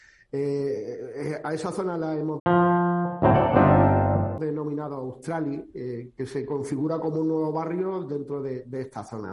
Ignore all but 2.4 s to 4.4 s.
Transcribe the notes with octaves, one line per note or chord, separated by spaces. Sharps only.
F3
D2 A2 F#3 C4
A4 D5 F#5
G1 C4 D4 D#4 F4 E5